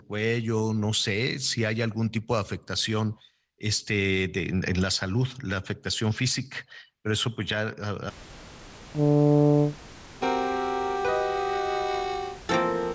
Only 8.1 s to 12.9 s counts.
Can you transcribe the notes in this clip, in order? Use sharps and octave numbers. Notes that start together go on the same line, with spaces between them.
D3
C4 F#4 G4 A#4
B4 D#5
E3 F3 A#3 C4 A4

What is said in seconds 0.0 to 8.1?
cuello? No sé si hay algún tipo de afectación este, de- en, la salud, la afectación física. Pero eso pues ya a,